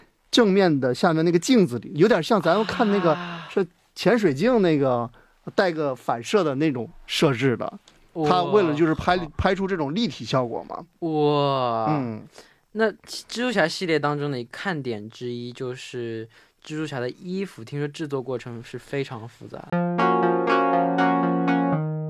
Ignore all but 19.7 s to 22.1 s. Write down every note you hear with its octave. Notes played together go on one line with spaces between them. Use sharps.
F3
A#3 C#4 F#4
F3
A#3 C#4 F#4
F3
A#3 C#4 F#4
F3
A#3 C#4 F#4
D#3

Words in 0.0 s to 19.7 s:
正面的下面那个镜子里，有点像咱们看那个是潜水镜那个带个反射的那种设置的。他为了就是拍拍出这种立体效果嘛。哇，嗯，那蜘蛛侠系列当中的看点之一就是蜘蛛侠的衣服，听说制作过程是非常复杂的。